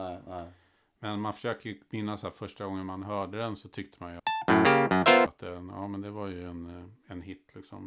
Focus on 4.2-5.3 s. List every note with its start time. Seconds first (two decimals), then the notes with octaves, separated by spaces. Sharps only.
4.27 A5
4.48 F#2 A2
4.65 C#3 A#3 G4
4.91 F#2
5.06 B3 F4 A#4 C5 E5